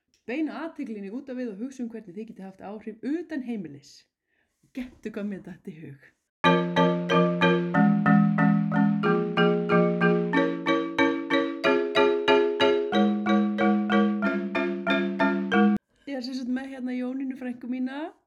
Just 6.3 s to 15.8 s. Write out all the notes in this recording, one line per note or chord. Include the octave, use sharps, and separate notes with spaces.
F3 C4 F4 A#4 C#5
F3 C4 F4 A#4 C#5
F3 C4 F4 A#4 C#5
F3 C4 F4 A#4 C#5
E3 G#3 C#4
E3 G#3 C#4
E3 G#3 C#4
E3 G#3 C#4
F3 A#3 F4 G#4
F3 A#3 F4 G#4
F3 A#3 F4 G#4
F3 A#3 F4 G#4
C#4 E4 A#4 C#5
C#4 E4 A#4 C#5
C#4 E4 A#4 C#5
C#4 E4 A#4 C#5
C4 F4 G#4 C#5 E5
C4 F4 G#4 C#5 E5
C4 F4 G#4 C#5 E5
C4 F4 G#4 C#5 E5
G#3 E4 A#4 C#5
G#3 E4 A#4 C#5
G#3 E4 A#4 C#5
G#3 E4 A#4 C#5
G3 C#4 F4 C5 E5
G3 C#4 F4 C5 E5
G3 C#4 F4 C5 E5
G3 C#4 F4 C5 E5
G#3 E4 A#4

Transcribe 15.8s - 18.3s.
Ég er sérstaklega með hérna Jóninu frængu mína